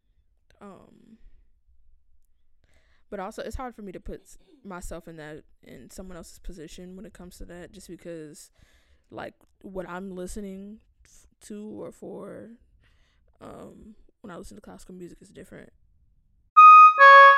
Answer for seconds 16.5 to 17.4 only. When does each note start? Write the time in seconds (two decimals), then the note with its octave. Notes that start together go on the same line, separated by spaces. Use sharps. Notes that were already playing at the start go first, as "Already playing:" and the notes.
16.57 D#6
17.00 C#5